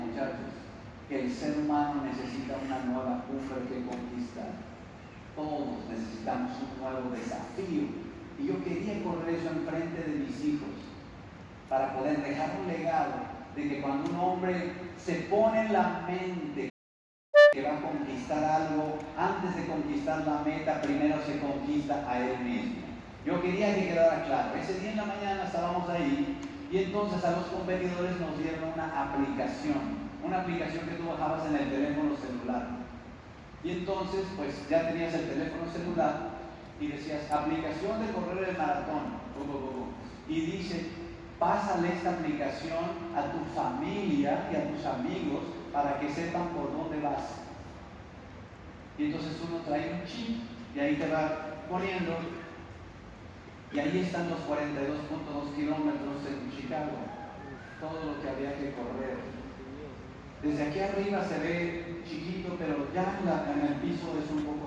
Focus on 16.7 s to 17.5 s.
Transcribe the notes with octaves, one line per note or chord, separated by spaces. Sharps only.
D5